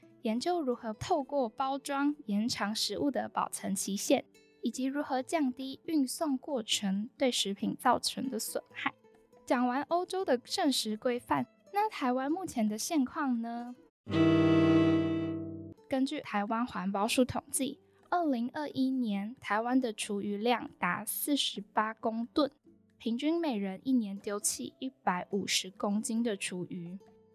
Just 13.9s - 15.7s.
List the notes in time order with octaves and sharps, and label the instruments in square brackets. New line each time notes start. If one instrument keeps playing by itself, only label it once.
[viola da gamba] G2 D#3 E4